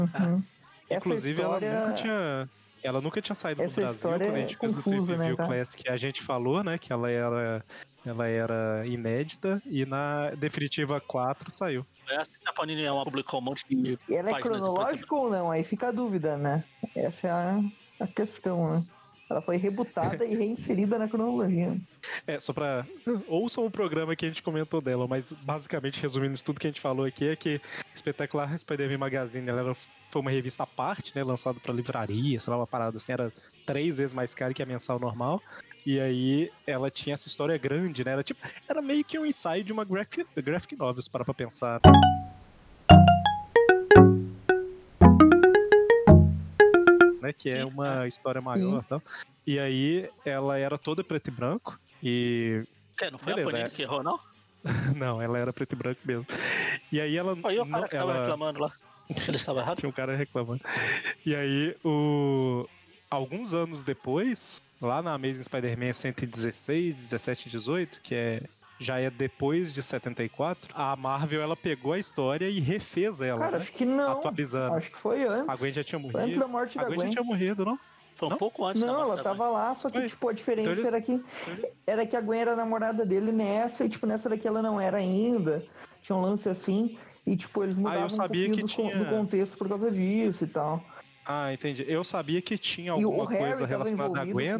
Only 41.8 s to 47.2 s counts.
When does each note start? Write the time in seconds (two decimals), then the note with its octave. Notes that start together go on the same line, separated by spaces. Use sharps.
41.84 F#2 D#3 G#3 C#4 F#5
41.94 G#5
42.03 F#5
42.89 F#2 D#3 F#3 F5
43.08 F5
43.26 G#5
43.56 A#4
43.69 F#4
43.91 G#4
43.95 G#2 F#3 C#4 F#4
44.49 F#4
45.01 F2 F3 G#3 B3
45.20 D#4
45.32 F4
45.43 F#4
45.55 G#4
45.72 G#4
45.90 A#4
46.07 F2 D#3 G#3
46.60 G#4
46.74 F4
46.87 F4
47.01 F4